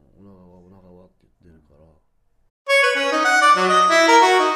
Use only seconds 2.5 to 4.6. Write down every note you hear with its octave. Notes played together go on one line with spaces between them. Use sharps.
C#5
B4
C#4
D#4
F#5
D5
F#3
D#5
E4
A#4
F#4
D#4